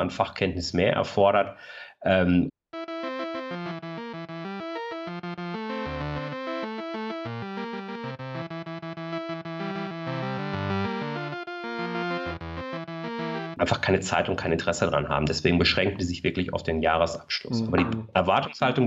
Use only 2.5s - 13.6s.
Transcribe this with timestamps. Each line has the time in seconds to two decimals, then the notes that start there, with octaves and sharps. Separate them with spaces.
2.73 E4
2.88 E4
3.03 C4
3.19 E4
3.34 C4
3.51 F3
3.66 E3
3.82 E3
3.97 A#3
4.14 E3
4.29 E3
4.45 G3
4.60 E4
4.75 A#4
4.91 E4
5.07 F3
5.23 F3
5.38 F3
5.54 A3
5.70 C4
5.86 D2
6.01 D3
6.16 C4
6.32 C4
6.47 E4
6.63 A3
6.78 E4
6.94 A3
7.10 E4
7.25 A#2
7.42 G3
7.57 A#3
7.73 G3
7.88 A#3
8.04 C3
8.19 C3
8.35 E3
8.50 E3
8.66 E3
8.82 E3
8.97 E3
9.13 E4
9.29 E3
9.45 E3
9.60 G3
9.75 E3
9.91 E3
10.06 C3
10.22 G3
10.38 D3
10.53 G2
10.70 G3
10.84 A#3
11.01 D3
11.16 F4
11.32 F4
11.47 F4
11.64 A#3
11.79 F3
11.95 F4
12.10 C4
12.26 E2
12.41 E2
12.57 C4
12.73 E3
12.88 E3
13.04 A#3
13.19 E3
13.35 G4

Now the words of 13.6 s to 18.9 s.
einfach keine Zeit und kein Interesse daran haben. Deswegen beschränken die sich wirklich auf den Jahresabschluss. Mhm. Aber die Erwartungshaltung